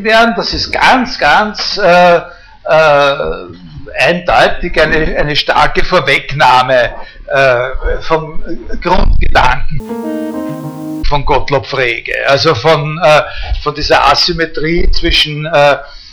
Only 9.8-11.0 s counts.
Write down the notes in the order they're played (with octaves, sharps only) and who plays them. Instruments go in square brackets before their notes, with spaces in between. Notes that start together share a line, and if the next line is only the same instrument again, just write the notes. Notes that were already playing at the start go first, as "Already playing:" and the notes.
Already playing: [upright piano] A3
A#3
[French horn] D#4
[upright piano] C4 [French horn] D#4
[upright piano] D#3
[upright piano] D#3 [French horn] D#4